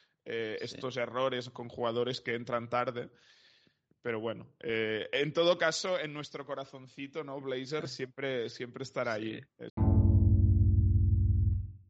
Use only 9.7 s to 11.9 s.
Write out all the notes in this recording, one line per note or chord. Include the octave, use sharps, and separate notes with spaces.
G#1 C#2 F#2 A2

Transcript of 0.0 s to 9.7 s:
Eh, estos sí. errores con jugadores que entran tarde. Pero bueno, eh, en todo caso, en nuestro corazoncito, ¿no? Blazer siempre, siempre estará ahí, sí.